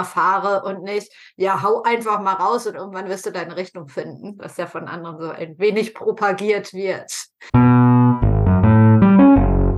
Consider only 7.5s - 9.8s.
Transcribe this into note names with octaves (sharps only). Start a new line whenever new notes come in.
B2
G#1
F#2
A2
G3
C#4
F#1